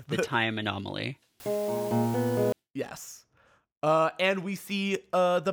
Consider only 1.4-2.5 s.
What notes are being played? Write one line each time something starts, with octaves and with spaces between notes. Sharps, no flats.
G#3
A#2
A#2
B3
G#3